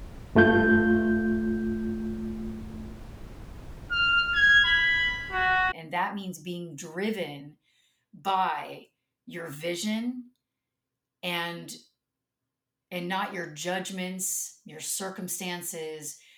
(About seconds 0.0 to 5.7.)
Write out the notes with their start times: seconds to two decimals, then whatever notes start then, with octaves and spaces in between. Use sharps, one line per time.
0.35 G2 A3 F4 G6
3.91 F6
4.34 G#6
4.65 B5
5.32 F#4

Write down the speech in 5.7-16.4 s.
And that means being driven by your vision and and not your judgments, your circumstances,